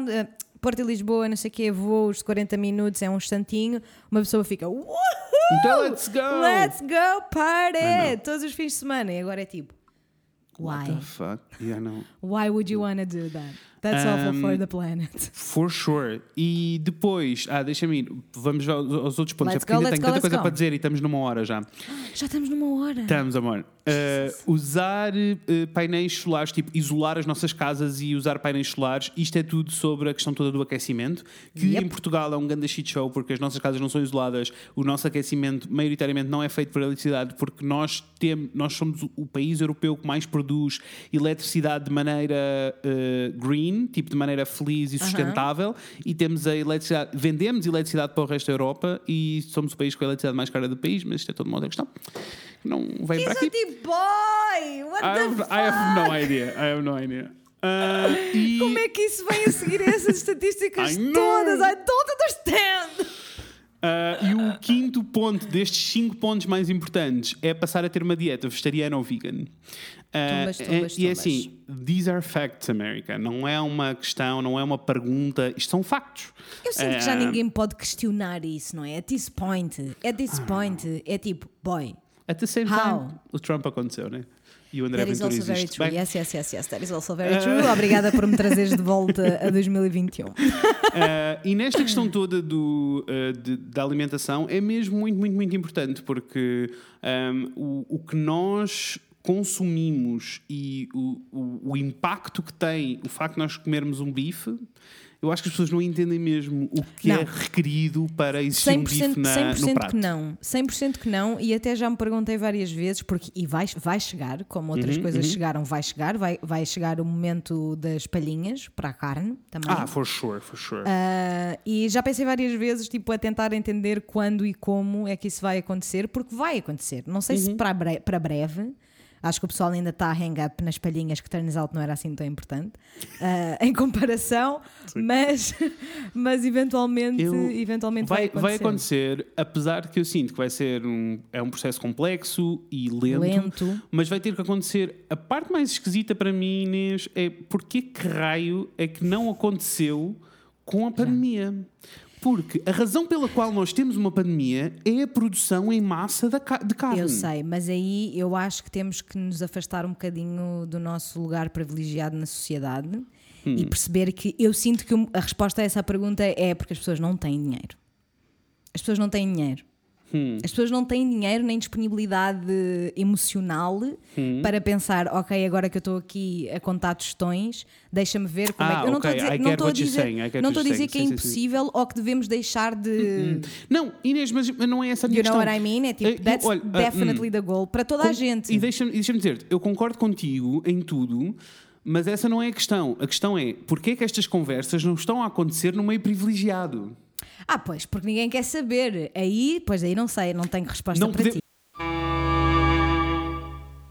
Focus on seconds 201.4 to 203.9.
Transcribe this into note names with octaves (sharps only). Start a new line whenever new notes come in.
C#2 E3 D6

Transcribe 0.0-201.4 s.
ah, Porto e Lisboa, não sei o quê, voos de 40 minutos, é um instantinho, uma pessoa fica Uhul! Então, let's go! Let's go party! know. Todos os fins de semana. E agora é tipo, What why? the fuck? Yeah, no. Why would you wanna do that? That's awful Um, for the planet. For sure. E depois, ah, deixa-me ir, vamos aos, outros pontos, Let's é porque go, ainda tenho go, tanta coisa go. para dizer e estamos numa hora já. Já estamos numa hora. Estamos, amor. Uh, usar uh, painéis solares, tipo isolar as nossas casas e usar painéis solares, isto é tudo sobre a questão toda do aquecimento, que Yep. em Portugal é um grande shit show porque as nossas casas não são isoladas, o nosso aquecimento maioritariamente não é feito por eletricidade porque nós, tem, nós somos o- o país europeu que mais produz eletricidade de maneira uh, green, tipo de maneira feliz e sustentável, e temos a eletricidade, vendemos eletricidade para o resto da Europa e somos o país com a eletricidade mais cara do país, mas isto é toda uma outra questão. Não vem para aqui. a boy! What I the have, fuck? I have no idea. I have no idea. Ah, e, Como é que isso vem a seguir essas estatísticas I todas? I don't understand! ah, e o quinto ponto destes cinco pontos mais importantes é passar a ter uma dieta vegetariana ou vegan. Ah, Tumbas, tumbas, é- e é assim, these are facts, America. Não é uma questão, não é uma pergunta. Isto são factos. Eu sinto que já Ah, ninguém pode questionar isso, não é? At this point, at this point, é tipo, boy, At the same How? time, o Trump aconteceu, né? E o André that is Ventura also very existe. true. Bem, Ah. Yes, yes, yes, yes, that is also very true. Obrigada por me trazeres de volta a 2021. Uh, e nesta questão toda do, uh, de- da alimentação é mesmo muito, muito, muito importante porque um, o, o que nós consumimos e o, o, o impacto que tem o facto de nós comermos um bife, eu acho que as pessoas não entendem mesmo o que Não. é requerido para existir um 100%, bife na, 100% no prato. que não. 100% que não. E até já me perguntei várias vezes, porque e vai, vai chegar, como outras Uhum, coisas chegaram, vai chegar. Vai, vai chegar o momento das palhinhas para a carne também. Ah, for sure, for sure. Ah, e já pensei várias vezes, tipo, a tentar entender quando e como é que isso vai acontecer, porque vai acontecer. Não sei Uhum. se para, bre- para breve. Acho que o pessoal ainda está a hang up nas palhinhas que turns out não era assim tão importante ah, em comparação, mas, mas eventualmente, Eu- eventualmente vai, vai vai acontecer. acontecer, apesar que eu sinto que vai ser um, é um processo complexo e lento, Lento. mas vai ter que acontecer. A parte mais esquisita para mim, Inês, é porque que raio é que não aconteceu com a pandemia? Porque a razão pela qual nós temos uma pandemia é a produção em massa de carne. Eu sei, mas aí eu acho que temos que nos afastar um bocadinho do nosso lugar privilegiado na sociedade e Hum. perceber que eu sinto que a resposta a essa pergunta é porque as pessoas não têm dinheiro. As pessoas não têm dinheiro. Hum. As pessoas não têm dinheiro nem disponibilidade emocional Hum. para pensar, ok, agora que eu estou aqui a contar tostões, deixa-me ver como é Ah, que. Eu não estou ok, a dizer, não estou a dizer, saying, não estou a dizer que é saying. Sim, impossível ou que devemos deixar de. Não, Inês, mas não é essa a minha You know questão. what I mean? É tipo, eu- that's olha, ah, definitely hum. the goal para toda a Com- gente. E deixa-me deixa dizer-te, eu concordo contigo em tudo, mas essa não é a questão. A questão é porquê é que estas conversas não estão a acontecer no meio privilegiado? Ah, pois, porque ninguém quer saber. Aí, pois aí não sei, não tenho resposta Não para pode- ti.